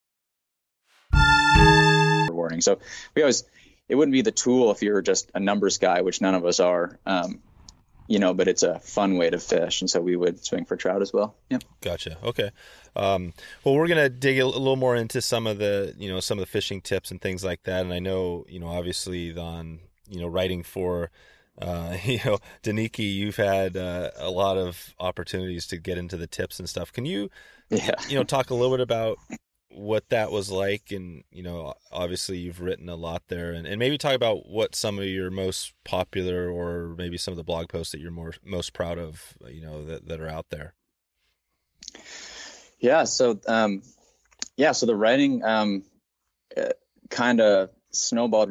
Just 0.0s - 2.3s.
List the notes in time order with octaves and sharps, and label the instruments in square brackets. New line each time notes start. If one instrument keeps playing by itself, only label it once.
[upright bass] D3 [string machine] A5 [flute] F6
[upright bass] D#3 [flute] G#4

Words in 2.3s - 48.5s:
rewarding. So we always, it wouldn't be the tool if you were just a numbers guy, which none of us are. Um, you know, but it's a fun way to fish, and so we would swing for trout as well. Yep. Gotcha. Okay. Um, well, we're gonna dig a little more into some of the, you know, some of the fishing tips and things like that. And I know, you know, obviously on, you know, writing for, uh, you know, Deneki, you've had uh, a lot of opportunities to get into the tips and stuff. Can you, yeah. you know, talk a little bit about what that was like? And you know obviously you've written a lot there. And, and maybe talk about what some of your most popular or maybe some of the blog posts that you're more most proud of you know that, that are out there. Yeah. So um yeah. So the writing um uh, kind of snowballed